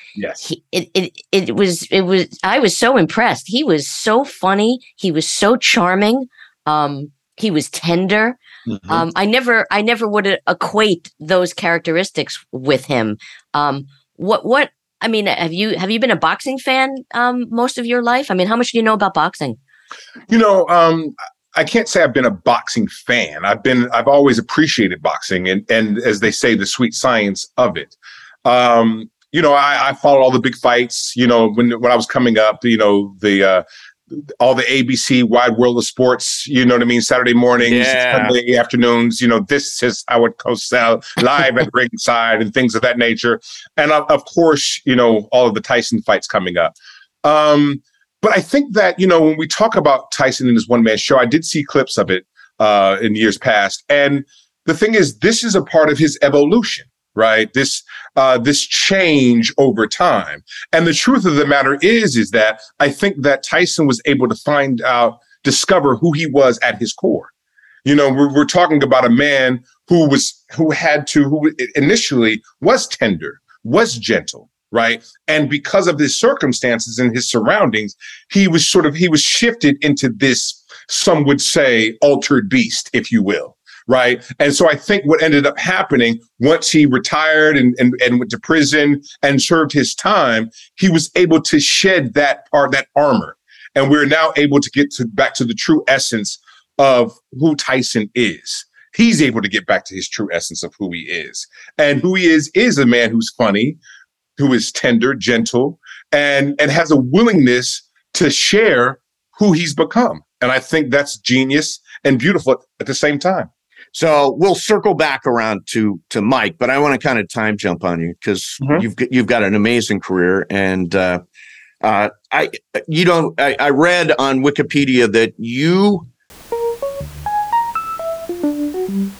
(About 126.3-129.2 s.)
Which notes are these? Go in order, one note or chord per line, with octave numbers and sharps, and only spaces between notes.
A#4
C#5
D2
G#5
A#5
E6
E5
F4
D4
F#4
G3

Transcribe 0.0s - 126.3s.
yes. He, it, it it was it was I was so impressed. He was so funny. He was so charming. Um, he was tender. Mhm. Um, I never, I never would equate those characteristics with him. Um, what, what? I mean, have you have you been a boxing fan um, most of your life? I mean, how much do you know about boxing? You know, um, I can't say I've been a boxing fan. I've been, I've always appreciated boxing, and and as they say, the sweet science of it. Um, you know, I, I followed all the big fights. You know, when when I was coming up, you know, the uh, all the ABC Wide World of Sports. You know what I mean? Saturday mornings, Yeah. Sunday afternoons. You know, this is how it goes out live at ringside and things of that nature. And of, of course, you know, all of the Tyson fights coming up. Um, but I think that, you know, when we talk about Tyson and his one man show, I did see clips of it uh, in years past. And the thing is, this is a part of his evolution, right? This uh, this change over time. And the truth of the matter is, is that I think that Tyson was able to find out, discover who he was at his core. You know, we're, we're talking about a man who was who had to who initially was tender, was gentle, right? And because of his circumstances and his surroundings, he was sort of he was shifted into this some would say altered beast if you will right and so i think what ended up happening once he retired and, and, and went to prison and served his time he was able to shed that part that armor and we're now able to get to back to the true essence of who tyson is he's able to get back to his true essence of who he is and who he is is a man who's funny who is tender gentle and and has a willingness to share who he's become. And I think that's genius and beautiful at, at the same time. So we'll circle back around to to Mike, but I want to kind of time jump on you because Mhm. you've got- you've got an amazing career, and uh, uh, I you don't I, I read on Wikipedia that you